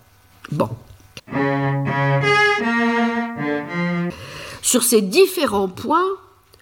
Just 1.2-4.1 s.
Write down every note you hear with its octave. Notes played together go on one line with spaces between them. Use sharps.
C#3
C#3
G#4
A#3
D3
F3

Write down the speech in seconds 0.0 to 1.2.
Bon.